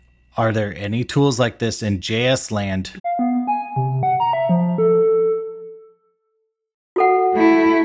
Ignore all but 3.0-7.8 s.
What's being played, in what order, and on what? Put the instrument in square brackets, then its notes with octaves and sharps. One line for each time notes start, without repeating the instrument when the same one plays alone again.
[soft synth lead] F5
B3
G#5
C3
F#5
A#5
E5
F3
A4
[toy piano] F#4 A4 F#5
[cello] A3 E4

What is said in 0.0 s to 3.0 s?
Are there any tools like this in JS land?